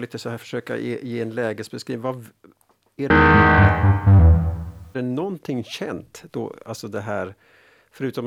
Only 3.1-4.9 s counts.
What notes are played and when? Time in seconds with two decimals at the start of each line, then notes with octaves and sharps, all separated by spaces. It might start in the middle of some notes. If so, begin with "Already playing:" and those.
Already playing: E2 D#3 G#3
3.34 G#2
3.58 G2
3.83 G2
4.06 G2
4.18 E2